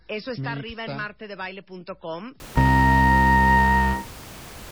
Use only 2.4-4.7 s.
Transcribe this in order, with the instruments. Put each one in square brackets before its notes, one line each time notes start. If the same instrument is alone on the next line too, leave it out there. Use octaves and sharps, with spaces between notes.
[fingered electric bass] C2 [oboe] A#5